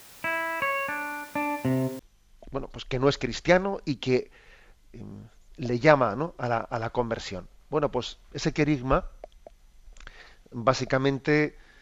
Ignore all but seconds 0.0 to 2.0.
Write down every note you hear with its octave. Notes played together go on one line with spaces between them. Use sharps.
E4
C#5
D4
D4
C3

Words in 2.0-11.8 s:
bueno, pues que no es cristiano y que em, le llama a, la, a, la, conversión. Bueno, pues ese querigma básicamente